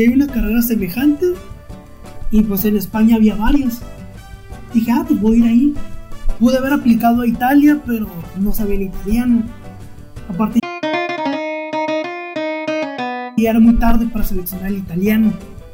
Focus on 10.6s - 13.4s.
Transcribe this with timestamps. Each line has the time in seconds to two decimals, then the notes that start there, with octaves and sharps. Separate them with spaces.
10.63 F4
10.83 D#4
10.93 F4
11.09 F4
11.18 D#4
11.25 C#4
11.32 D#4
11.73 D#4
11.88 D#4
12.04 F4
12.36 D#4
12.67 D#4
12.82 C#4
12.98 B3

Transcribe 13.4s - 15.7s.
ya era muy tarde para seleccionar el italiano.